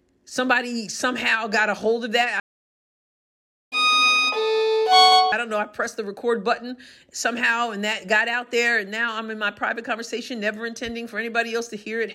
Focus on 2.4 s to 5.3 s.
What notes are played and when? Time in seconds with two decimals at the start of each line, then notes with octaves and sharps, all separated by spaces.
3.74 D#6
4.35 A4
4.88 F#5 C#6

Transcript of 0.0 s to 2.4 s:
somebody somehow got a hold of that.